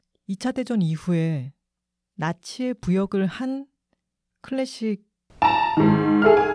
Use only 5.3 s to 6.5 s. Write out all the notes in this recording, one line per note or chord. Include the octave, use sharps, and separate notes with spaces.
A5 A#5
G#2 D#3
G#4 A4 E5 F6
G#5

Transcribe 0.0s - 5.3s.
2차 대전 이후에 나치의 부역을 한 클래식